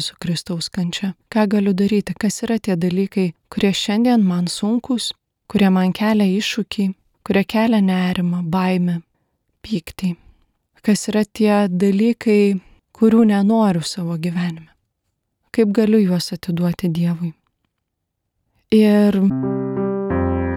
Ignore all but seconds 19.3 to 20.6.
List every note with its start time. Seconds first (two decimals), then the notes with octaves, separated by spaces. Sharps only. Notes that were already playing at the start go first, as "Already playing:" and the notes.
Already playing: C3
19.43 G3
19.76 G3
20.10 F2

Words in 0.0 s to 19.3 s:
su Kristaus kančia. Ką galiu daryti, kas yra tie dalykai, kurie šiandien man sunkus, kurie man kelia iššūkį, kurie kelia nerimą, baimę, pyktį. Kas yra tie dalykai, kurių nenoriu savo gyvenime. Kaip galiu juos atiduoti Dievui. Ir